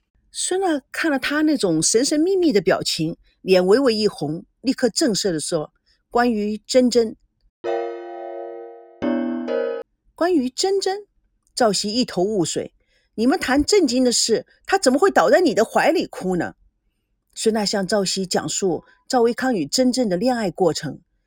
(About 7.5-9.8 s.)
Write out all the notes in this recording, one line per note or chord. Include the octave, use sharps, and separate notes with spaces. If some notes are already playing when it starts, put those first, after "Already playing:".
F4 A#4 C#5 E5 F5 G5
B3 D4 E4 G4 C#5 D5
A#4 C5 C#5 D#5 G#5